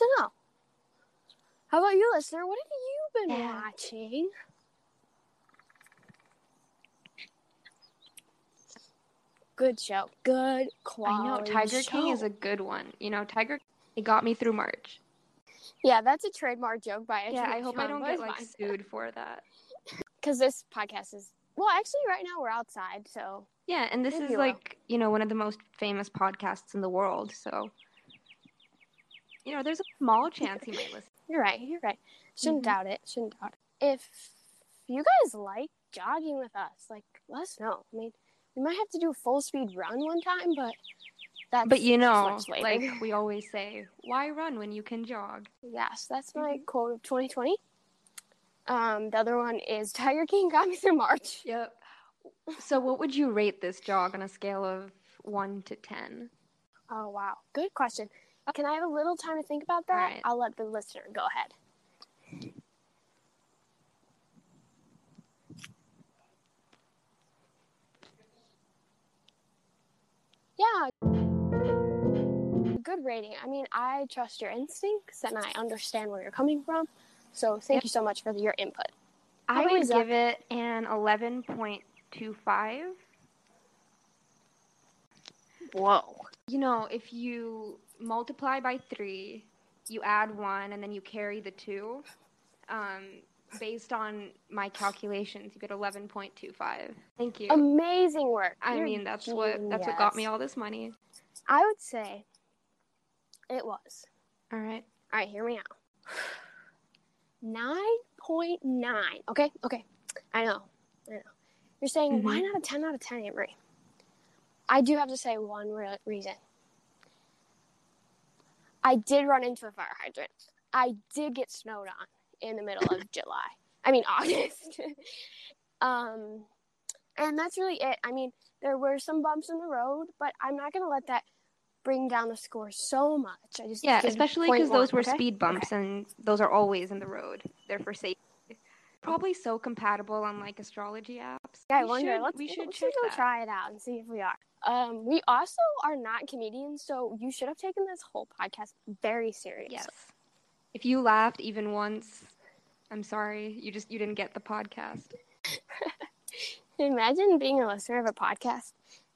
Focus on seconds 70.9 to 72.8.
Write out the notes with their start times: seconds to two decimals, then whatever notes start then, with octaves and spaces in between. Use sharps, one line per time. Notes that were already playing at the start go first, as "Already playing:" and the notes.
71.02 F2 C3 E3 A3
71.52 A#2 F3 A#3 A#4
71.60 B4
71.68 A#4
71.91 A#4
72.03 C3 F3 G#3 B4
72.53 A#2 F#3 A3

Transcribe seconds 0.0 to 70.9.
to know. How about you, listener? What have you been Yeah. watching? Good show. Good quality. I know Tiger King is a good one. You know, Tiger it got me through March. Yeah, that's a trademark joke by a Yeah, I hope I don't get like sued for that. Because this podcast is well actually right now we're outside so Yeah, and this Maybe is you will. like, you know, one of the most famous podcasts in the world, so you know, there's a small chance he might listen. you're right you're right shouldn't Mhm. doubt it shouldn't doubt it if you guys like jogging with us like let us know i mean we might have to do a full speed run one time but that's But you know, like we always say, why run when you can jog? yes that's my Mhm. quote of 2020 um the other one is tiger king got me through march Yep. So what would you rate this jog on a scale of 1 to 10? oh wow good question can i have a little time to think about that right. i'll let the listener go ahead Yeah,